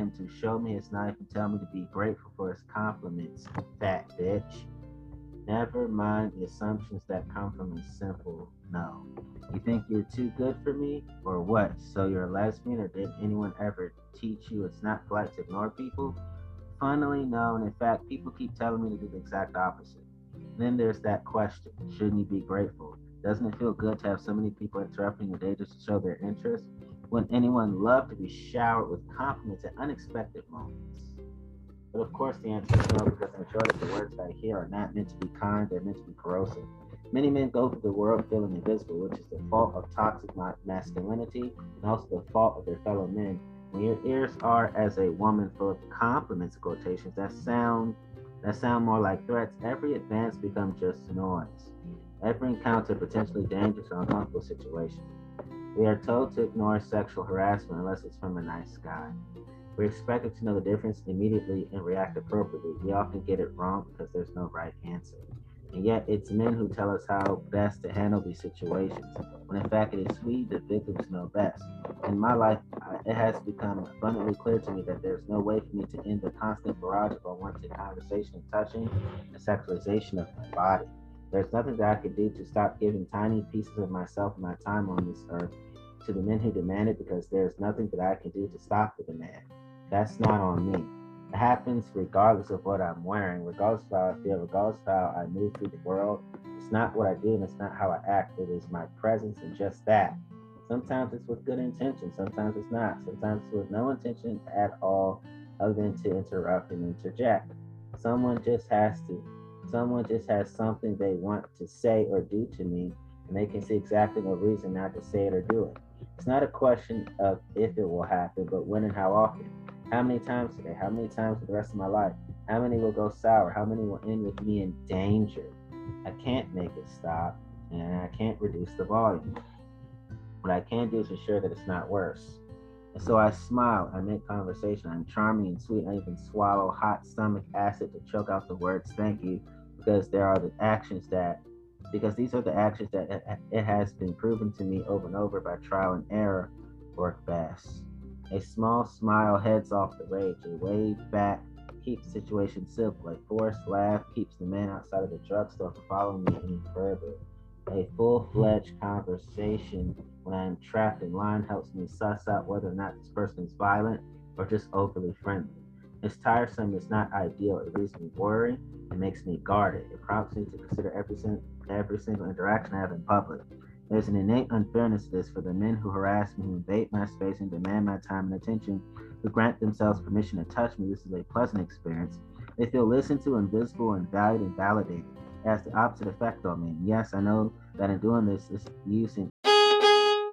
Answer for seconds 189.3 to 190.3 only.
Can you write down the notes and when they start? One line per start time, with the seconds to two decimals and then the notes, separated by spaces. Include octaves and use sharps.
189.45 G#4
189.82 G#4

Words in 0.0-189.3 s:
him to show me his knife and tell me to be grateful for his compliments, fat bitch. Never mind the assumptions that come from a simple no. You think you're too good for me, or what? So you're a lesbian, or did anyone ever teach you it's not polite to ignore people? No. And in fact, people keep telling me to do the exact opposite. Then there's that question shouldn't you be grateful? Doesn't it feel good to have so many people interrupting your day just to show their interest? Wouldn't anyone love to be showered with compliments at unexpected moments? But of course, the answer is no, because the majority of the words I hear are not meant to be kind, they're meant to be corrosive. Many men go through the world feeling invisible, which is the fault of toxic masculinity and also the fault of their fellow men. When your ears are as a woman full of compliments quotations that sound that sound more like threats, every advance becomes just noise. Every encounter potentially dangerous or uncomfortable situation. We are told to ignore sexual harassment unless it's from a nice guy. We're expected to know the difference immediately and react appropriately. We often get it wrong because there's no right answer. And yet, it's men who tell us how best to handle these situations, when in fact, it is we, the victims, know best. In my life, it has become abundantly clear to me that there's no way for me to end the constant barrage of unwanted conversation and touching and sexualization of my body. There's nothing that I could do to stop giving tiny pieces of myself and my time on this earth to the men who demand it because there's nothing that I can do to stop the demand. That's not on me. Happens regardless of what I'm wearing, regardless of how I feel, regardless of how I move through the world. It's not what I do and it's not how I act. It is my presence and just that. Sometimes it's with good intention, sometimes it's not. Sometimes it's with no intention at all other than to interrupt and interject. Someone just has to. Someone just has something they want to say or do to me, and they can see exactly no reason not to say it or do it. It's not a question of if it will happen, but when and how often. How many times today? How many times for the rest of my life? How many will go sour? How many will end with me in danger? I can't make it stop and I can't reduce the volume. What I can do is ensure that it's not worse. And so I smile, I make conversation, I'm charming and sweet. I even swallow hot stomach acid to choke out the words thank you because there are the actions that, because these are the actions that it has been proven to me over and over by trial and error work best. A small smile heads off the rage. A wave back keeps the situation simple. A forced laugh keeps the man outside of the drugstore from following me any further. A full fledged conversation when I am trapped in line helps me suss out whether or not this person is violent or just overly friendly. It's tiresome, it's not ideal. It leaves me worried, it makes me guarded. It prompts me to consider every, every single interaction I have in public. There's an innate unfairness to this for the men who harass me, who invade my space and demand my time and attention, who grant themselves permission to touch me. This is a pleasant experience. They feel listened to, invisible, and valued and validated. It has the opposite effect on me. And yes, I know that in doing this, is using